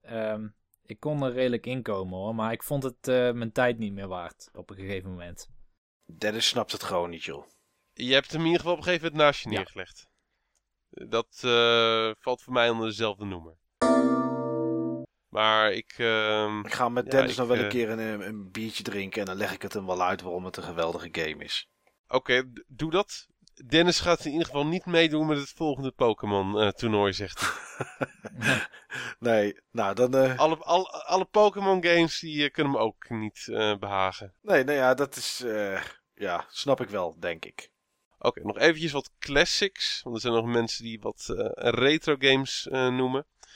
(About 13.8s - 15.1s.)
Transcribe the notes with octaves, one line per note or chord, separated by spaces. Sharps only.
C3 B3 E4 A#4 D5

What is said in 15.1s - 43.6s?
Maar ik... ehm, Ik ga met Dennis nog wel een eh, keer een, een biertje drinken en dan leg ik het hem wel uit waarom het een geweldige game is. Oké, doe dat. Dennis gaat in ieder geval niet meedoen met het volgende Pokémon-toernooi, zegt hij. Nee, nou dan. eh, Alle, alle, alle Pokémon-games die eh, kunnen me ook niet eh, behagen. nee, nou ja, dat is. eh, ja, snap ik wel, denk ik. Oké, nog eventjes wat classics. Want er zijn nog mensen die wat eh, retro games eh, noemen.